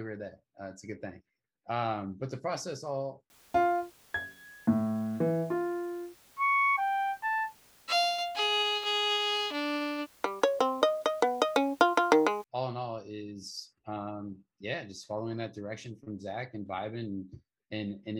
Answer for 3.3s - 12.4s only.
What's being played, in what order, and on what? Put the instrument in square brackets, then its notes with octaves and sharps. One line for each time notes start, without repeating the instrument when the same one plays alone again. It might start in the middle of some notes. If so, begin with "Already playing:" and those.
[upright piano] F4
G#6
A2
E3
F4
[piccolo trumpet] C#6
G5
A5
[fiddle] F5
G#4
G#4
D4
[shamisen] G3
C#5
C4
D#5
D#5
B3
D#5
C#4
F4
F4
D#3
G#3